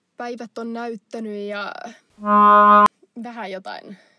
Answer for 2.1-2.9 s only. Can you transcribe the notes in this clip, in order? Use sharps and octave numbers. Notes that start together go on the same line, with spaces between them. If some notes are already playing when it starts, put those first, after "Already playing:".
G#3